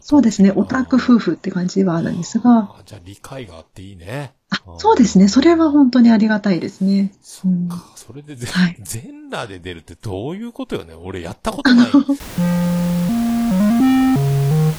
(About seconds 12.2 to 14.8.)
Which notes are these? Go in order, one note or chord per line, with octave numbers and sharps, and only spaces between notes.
F3
A#3
F#3
G#3
A#3
C4
C#3
D#3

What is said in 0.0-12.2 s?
そうですね、オタク夫婦って感じではあるんですが、あーじゃあ理解があっていいね。あ、そうですね、それは本当にありがたいですね。そっか、それでぜ、はい全裸で出るってどういうことよね俺やったことない。